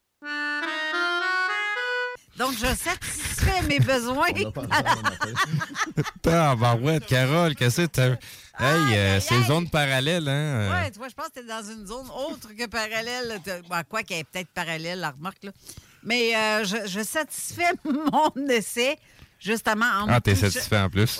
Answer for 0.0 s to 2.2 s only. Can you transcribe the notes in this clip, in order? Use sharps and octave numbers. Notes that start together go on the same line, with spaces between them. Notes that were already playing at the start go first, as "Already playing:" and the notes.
D4
E4
D#4
F4
F#4
G#4
B4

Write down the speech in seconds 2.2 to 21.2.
Donc, je satisfais mes besoins. Ah, ben ouais, Carole, qu'est-ce que t'as? Hey, euh, c'est zone parallèle, hein? Ouais, toi, je pense que t'es dans une zone autre que parallèle. Ben, quoi qu'elle est peut-être parallèle, la remarque, là. Mais euh, je, je, satisfais mon essai, justement, en Ah, t'es satisfait en plus?